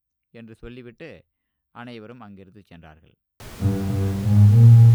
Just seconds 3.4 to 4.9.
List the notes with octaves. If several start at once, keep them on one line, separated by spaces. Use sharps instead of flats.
G2
G2
G#2
A#2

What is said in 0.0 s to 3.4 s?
என்று சொல்லிவிட்டு அனைவரும் அங்கிருந்து சென்றார்கள்.